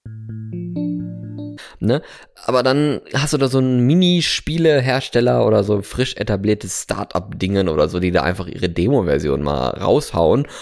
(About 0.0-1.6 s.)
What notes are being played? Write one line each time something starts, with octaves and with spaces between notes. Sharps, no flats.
A2
A2
F3
F3 D4
A2
A2
D4